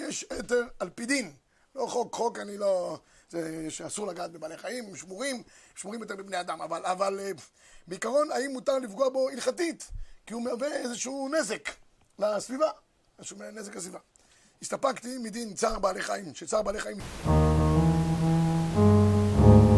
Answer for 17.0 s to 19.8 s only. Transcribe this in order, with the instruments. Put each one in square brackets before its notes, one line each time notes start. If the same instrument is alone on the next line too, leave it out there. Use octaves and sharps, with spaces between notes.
[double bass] D#2 D#3
E3
E3
G2 G#3
D2 G#2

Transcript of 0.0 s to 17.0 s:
יש היתר על פי דין? לא חוק, חוק אני לא... זה שאסור לגעת בבעלי חיים, הם שמורים, שמורים יותר בבני אדם, אבל, אבל אה, בעיקרון, האם מותר לפגוע בו הלכתית? כי הוא מהווה איזשהו נזק לסביבה, איזשהו נזק לסביבה. הסתפקתי מדין צער בעלי חיים, שצער בעלי חיים